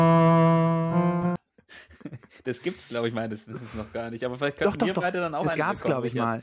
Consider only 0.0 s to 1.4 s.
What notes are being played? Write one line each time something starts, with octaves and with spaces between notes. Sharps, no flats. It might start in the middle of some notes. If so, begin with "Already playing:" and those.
Already playing: E3
F3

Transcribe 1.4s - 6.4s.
Das gibt's, glaube ich, meines Wissens noch gar nicht. Aber vielleicht könnten wir beide dann auch Das gab's, glaube ich, Richard.